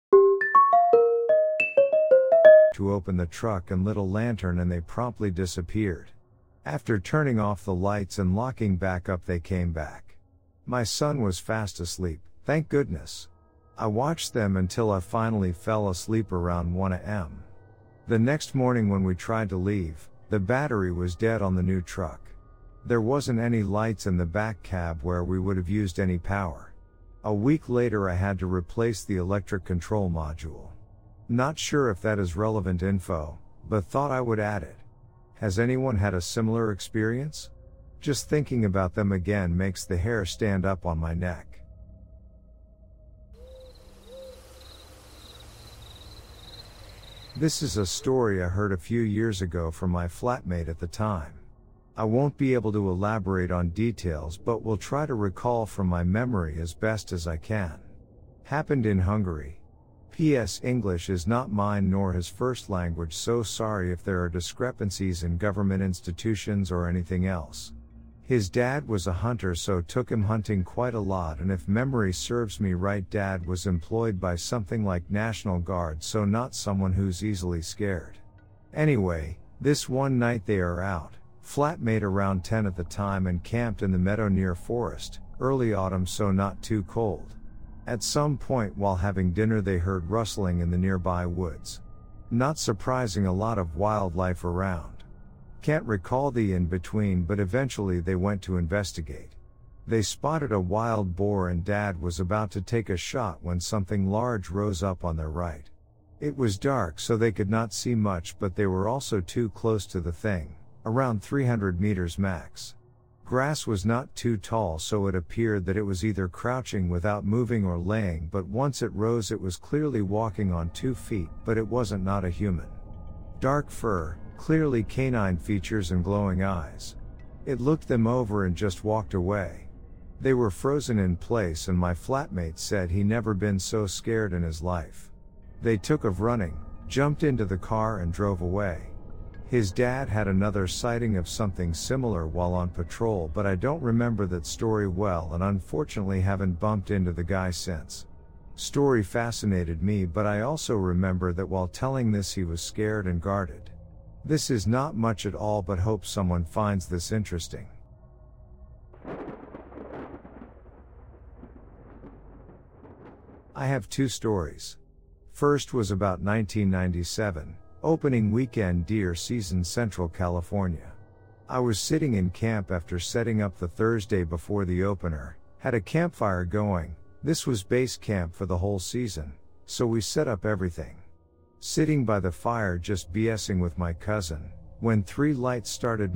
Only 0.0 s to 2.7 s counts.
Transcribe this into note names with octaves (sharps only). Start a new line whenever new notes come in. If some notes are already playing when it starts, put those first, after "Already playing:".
G4
A6
C#6
F5
A#4
D#5
E7
C#5
D#5
C5
E5
D#5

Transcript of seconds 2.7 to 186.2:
to open the truck and lit a lantern and they promptly disappeared. After turning off the lights and locking back up, they came back. My son was fast asleep, thank goodness. I watched them until I finally fell asleep around 1 am. The next morning when we tried to leave, the battery was dead on the new truck. There wasn't any lights in the back cab where we would have used any power. A week later I had to replace the electric control module. Not sure if that is relevant info, but thought I would add it. Has anyone had a similar experience? Just thinking about them again makes the hair stand up on my neck. This is a story I heard a few years ago from my flatmate at the time. I won't be able to elaborate on details but will try to recall from my memory as best as I can. Happened in Hungary. P.S. English is not mine nor his first language so sorry if there are discrepancies in government institutions or anything else. His dad was a hunter so took him hunting quite a lot and if memory serves me right dad was employed by something like National Guard so not someone who's easily scared. Anyway, this one night they are out, flatmate around 10 at the time and camped in the meadow near forest, early autumn so not too cold. At some point while having dinner they heard rustling in the nearby woods. Not surprising a lot of wildlife around. Can't recall the in between, but eventually they went to investigate. They spotted a wild boar and dad was about to take a shot when something large rose up on their right. It was dark so they could not see much, but they were also too close to the thing, around 300 meters max. Grass was not too tall so it appeared that it was either crouching without moving or laying but once it rose it was clearly walking on two feet but it wasn't not a human. Dark fur, clearly canine features and glowing eyes. It looked them over and just walked away. They were frozen in place and my flatmate said he never been so scared in his life. They took of running, jumped into the car and drove away. His dad had another sighting of something similar while on patrol but I don't remember that story well and unfortunately haven't bumped into the guy since. Story fascinated me but I also remember that while telling this he was scared and guarded. This is not much at all but hope someone finds this interesting. I have two stories. First was about 1997, opening weekend deer season Central California. I was sitting in camp after setting up the Thursday before the opener, had a campfire going, this was base camp for the whole season, so we set up everything. Sitting by the fire just BSing with my cousin, when three lights started